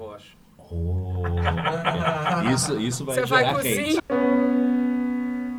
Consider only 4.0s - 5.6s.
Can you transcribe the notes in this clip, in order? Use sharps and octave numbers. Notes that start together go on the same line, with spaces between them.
B3 C#4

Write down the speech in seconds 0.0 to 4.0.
Rocha. Oh, isso, isso vai Você vai gerar hate.